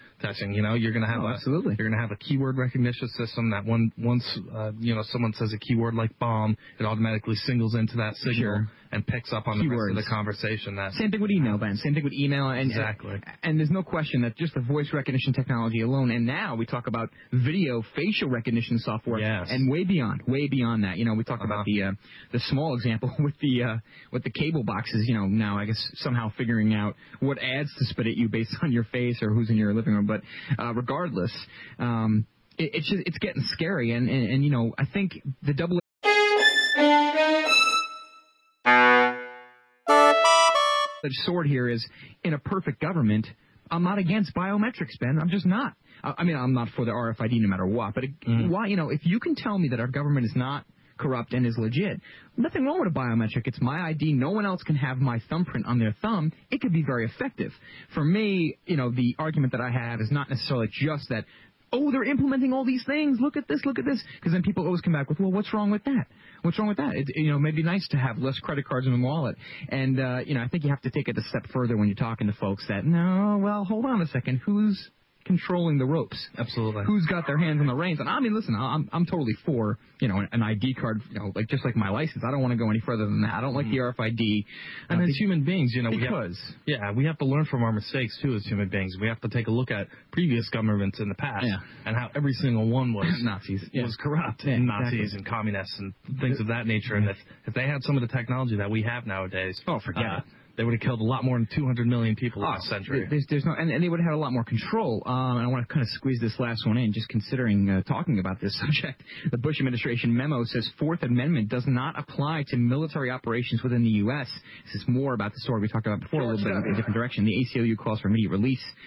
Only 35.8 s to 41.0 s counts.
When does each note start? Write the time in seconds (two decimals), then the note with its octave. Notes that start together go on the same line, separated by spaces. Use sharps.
36.04 G#4
36.41 A6
36.78 D4
37.16 D#4
37.49 E6
38.66 B2
39.89 D4 A4 D5 E5
40.25 B5 D6
40.55 D5 C#6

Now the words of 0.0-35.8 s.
testing. You know, you're going to have Oh, a, absolutely. you're going to have a keyword recognition system that one once uh, you know someone says a keyword like bomb, it automatically singles into that signal Sure. and picks up on the rest of the conversation. That Same thing with email, Ben. Same thing with email. And, Exactly. And, there's no question that just the voice recognition technology alone, and now we talk about video facial recognition software, Yes. and way beyond, way beyond that. You know, we talk about the uh, the small example with the uh, with the cable boxes. You know, now I guess somehow figuring out what ads to spit at you based on your face or who's in your living room. But uh, regardless. Um, it- it's just it's getting scary and, and and you know I think the double